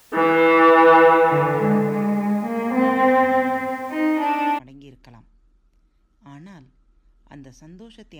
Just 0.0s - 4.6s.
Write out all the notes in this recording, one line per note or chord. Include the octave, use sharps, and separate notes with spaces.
E3
D3
G#3
G#3
G#3
A#3
C4
D#4
D4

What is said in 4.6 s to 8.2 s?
அடங்கியிருக்கலாம். ஆனால் அந்த சந்தோஷத்தை